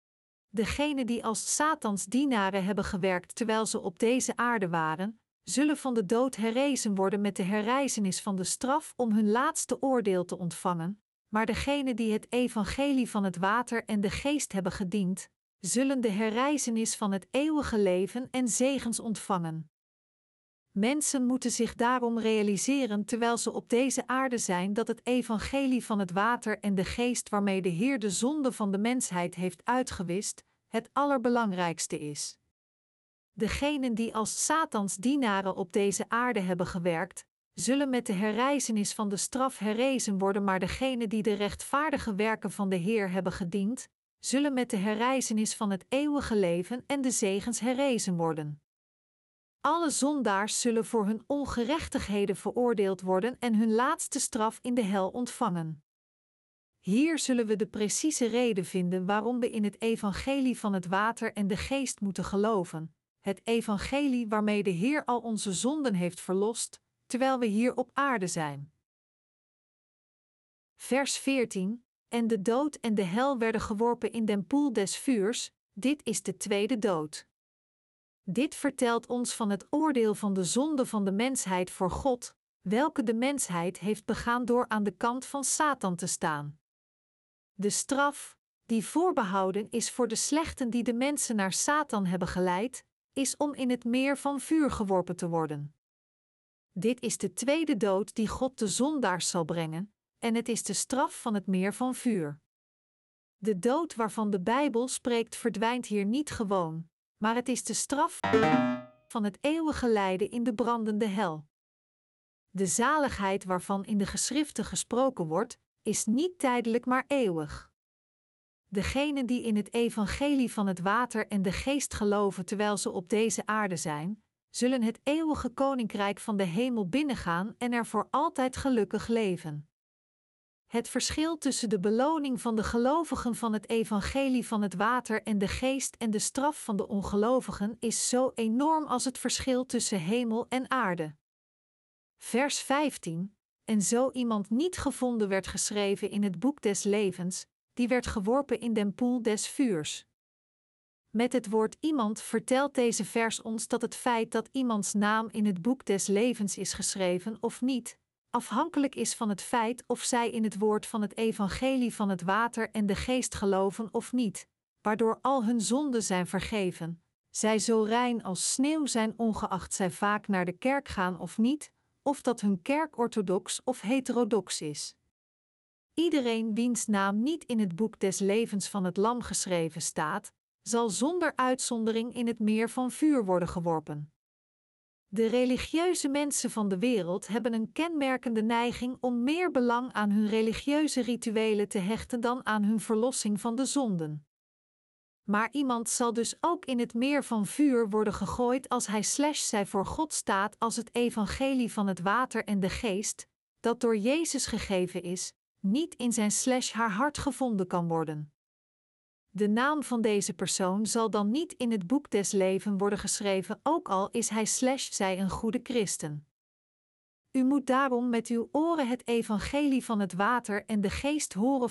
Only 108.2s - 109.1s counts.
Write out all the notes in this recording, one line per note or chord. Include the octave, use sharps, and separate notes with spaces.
G2
A3
D#3
B2